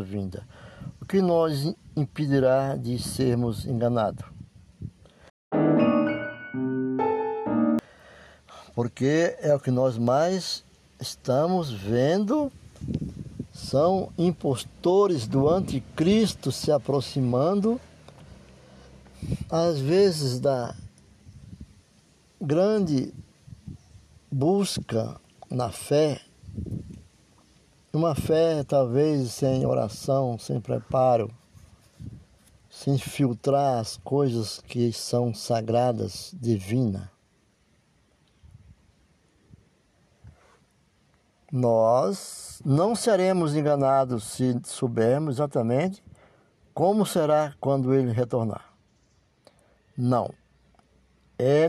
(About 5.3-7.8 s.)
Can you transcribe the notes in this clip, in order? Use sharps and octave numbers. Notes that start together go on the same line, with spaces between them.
D3 D#3 G#3 B3 D4 E4
A#2 D4 D#4 C#6 D#7 F7
F#6 C#7
C3
A4 G#5 A5
A#2 A#3 D4 D#4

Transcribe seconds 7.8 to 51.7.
Porque é o que nós mais estamos vendo são impostores do anticristo se aproximando, às vezes da grande busca na fé, uma fé talvez sem oração, sem preparo, sem filtrar as coisas que são sagradas, divinas. Nós não seremos enganados se soubermos exatamente como será quando ele retornar. Não. É